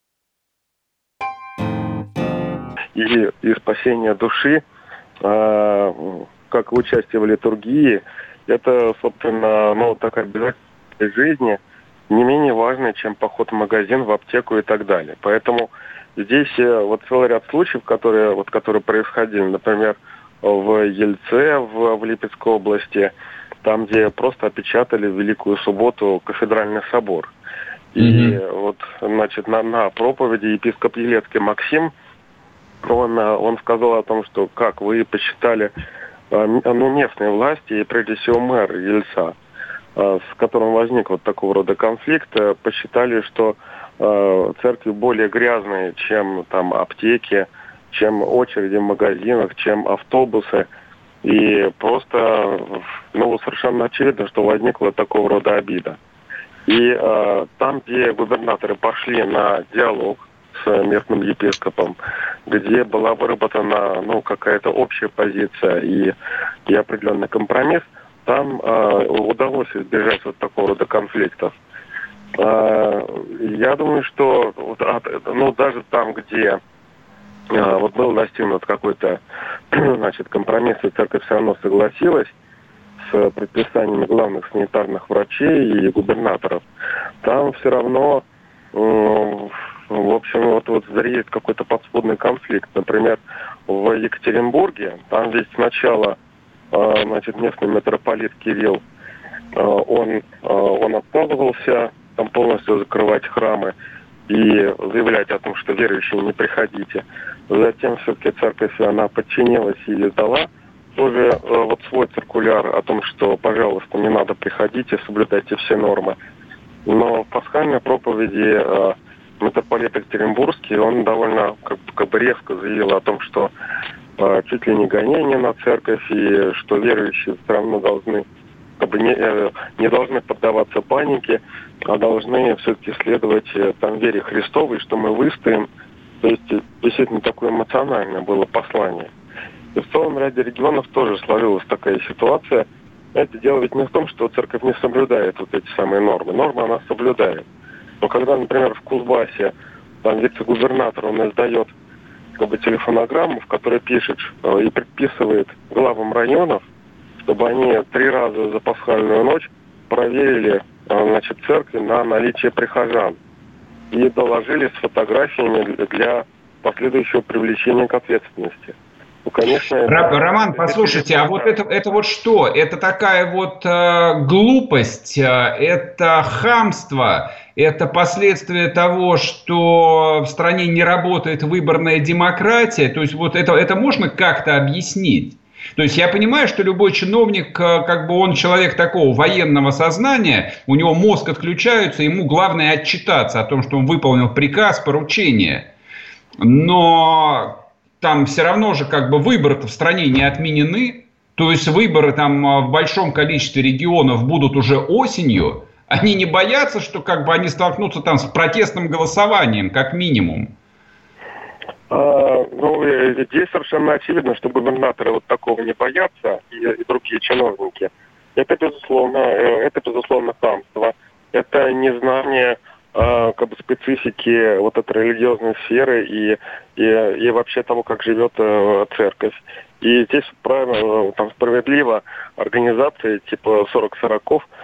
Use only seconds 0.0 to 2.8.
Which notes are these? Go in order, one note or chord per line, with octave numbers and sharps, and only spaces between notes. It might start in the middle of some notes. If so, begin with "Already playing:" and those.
G5 C6 D7
F2 A2 D#3
D#1 B2 D3 F3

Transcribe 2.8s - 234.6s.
И, и спасение души, э, как участие в литургии, это, собственно, ну, такая обязательная жизни, не менее важная, чем поход в магазин, в аптеку и так далее. Поэтому здесь э, вот целый ряд случаев, которые, вот, которые происходили, например, в Ельце, в, в Липецкой области, там, где просто опечатали в Великую Субботу кафедральный собор. И mm-hmm. вот, значит, на, на проповеди епископ Елецкий Максим, он, он сказал о том, что как вы посчитали э, ну, местные власти и прежде всего мэр Ельца, э, с которым возник вот такого рода конфликт, э, посчитали, что церкви более грязные, чем там аптеки, чем очереди в магазинах, чем автобусы. И просто, ну, совершенно очевидно, что возникла такого рода обида. И э, там, где губернаторы пошли на диалог с местным епископом, где была выработана, ну, какая-то общая позиция и, и определенный компромисс, там э, удалось избежать вот такого рода конфликтов. Э, я думаю, что вот, ну, даже там, где вот был достигнут какой-то значит, компромисс, и церковь все равно согласилась с предписаниями главных санитарных врачей и губернаторов, там все равно, в общем, вот, вот зреет какой-то подспудный конфликт. Например, в Екатеринбурге, там ведь сначала а, значит, местный митрополит Кирилл, а, он, он отказывался там полностью закрывать храмы и заявлять о том, что верующие не приходите. Затем все-таки церковь, она подчинилась и издала тоже э, вот свой циркуляр о том, что, пожалуйста, не надо приходить и соблюдайте все нормы. Но в пасхальной проповеди э, митрополит Екатеринбургский, он довольно как, как бы резко заявил о том, что э, чуть ли не гонение на церковь, и что верующие все равно должны как бы не, э, не должны поддаваться панике, а должны все-таки следовать э, там вере Христовой, что мы выстоим, то есть действительно такое эмоциональное было послание. И в целом ряде регионов тоже сложилась такая ситуация. Это дело ведь не в том, что церковь не соблюдает вот эти самые нормы. Нормы она соблюдает. Но когда, например, в Кузбассе там вице-губернатор, он издает как бы телефонограмму, в которой пишет э, и предписывает главам районов, чтобы они три раза за пасхальную ночь проверили э, значит, церкви на наличие прихожан и доложили с фотографиями для последующего привлечения к ответственности. Ну, конечно, это... Роман, послушайте, а вот это, это вот что? Это такая вот э, глупость, э, это хамство, это последствия того, что в стране не работает выборная демократия. То есть вот это, это можно как-то объяснить? То есть я понимаю, что любой чиновник, э, как бы он человек такого военного сознания, у него мозг отключается, ему главное отчитаться о том, что он выполнил приказ, поручение. Но там все равно же как бы выборы-то в стране не отменены. То есть выборы там э, в большом количестве регионов будут уже осенью. Они не боятся, что как бы они столкнутся там с протестным голосованием, как минимум. А, ну, здесь совершенно очевидно, что губернаторы вот такого не боятся, и, и другие чиновники. Это, безусловно, э, это, безусловно, хамство. Это незнание э, как бы специфики вот этой религиозной сферы и, и, и вообще того, как живет э, церковь. И здесь правильно, там справедливо организации типа 40 сороков,